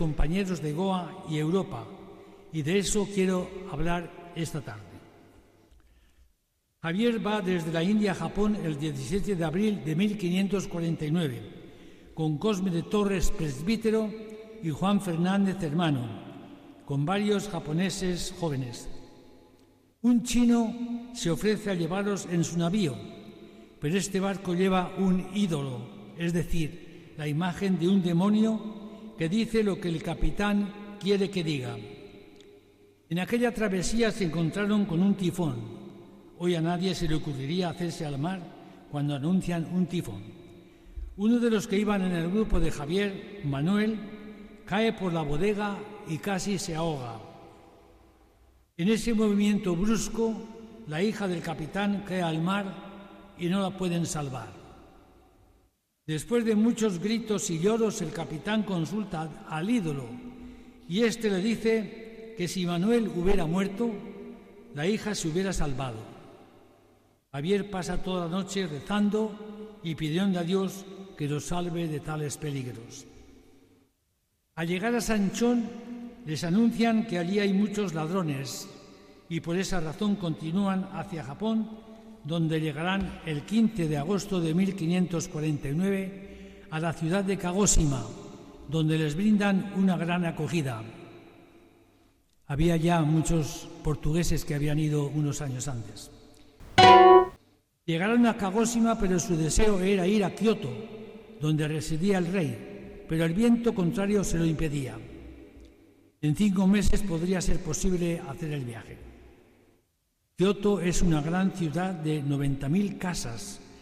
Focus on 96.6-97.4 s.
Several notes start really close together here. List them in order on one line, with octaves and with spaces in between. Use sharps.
F#4 B4 F4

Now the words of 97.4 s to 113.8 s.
Llegaron a Kagoshima, pero su deseo era ir a Kioto, donde residía el rey, pero el viento contrario se lo impedía. En cinco meses podría ser posible hacer el viaje. Kioto es una gran ciudad de 90.000 casas,